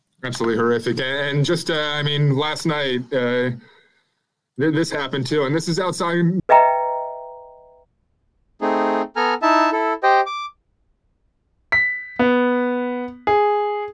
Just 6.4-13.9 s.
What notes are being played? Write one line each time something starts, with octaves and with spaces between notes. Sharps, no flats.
B4 D#5 E5 G5 A#5
A3 C4 D#4 G#4
B3 A4 G#5 A#5 F6
D#4 E4 E5 A5
E4 A4
G4 C5 D#5 G5
D6
B6
B3
G#4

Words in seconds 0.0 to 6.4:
absolutely horrific. And just, uh, I mean, last night uh, th- this happened too. And this is outside.